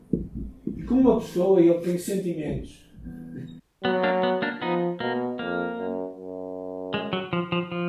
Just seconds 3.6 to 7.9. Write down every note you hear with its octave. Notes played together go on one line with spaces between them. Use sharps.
F#3 B3
A#3 D4
B3
A#3 D4
F3 B3 D#4
B2 A#3
F2 A#3
F#2
F#2
G#3
F#3
F3
F3
F3